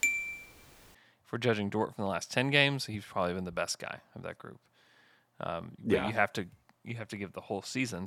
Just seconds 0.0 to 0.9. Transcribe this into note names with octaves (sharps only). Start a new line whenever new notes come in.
D7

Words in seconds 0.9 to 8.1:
if we're judging Dort from the last 10 games, he's probably been the best guy of that group. Um, but Yeah. you have to you have to give the whole season.